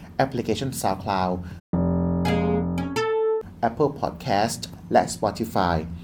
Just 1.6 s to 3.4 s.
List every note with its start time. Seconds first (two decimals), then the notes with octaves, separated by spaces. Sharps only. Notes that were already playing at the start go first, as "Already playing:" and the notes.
1.73 F1
2.25 G#3 A#3 G#4
2.78 C#4
2.96 A4